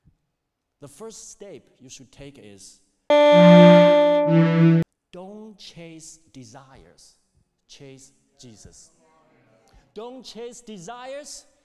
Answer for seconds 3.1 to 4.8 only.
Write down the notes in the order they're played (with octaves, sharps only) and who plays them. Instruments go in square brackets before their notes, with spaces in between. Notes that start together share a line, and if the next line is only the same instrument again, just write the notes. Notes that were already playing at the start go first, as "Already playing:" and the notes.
Already playing: [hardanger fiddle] D4
[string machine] F3
E3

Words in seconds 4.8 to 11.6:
don't chase desires, chase Jesus. Don't chase desires,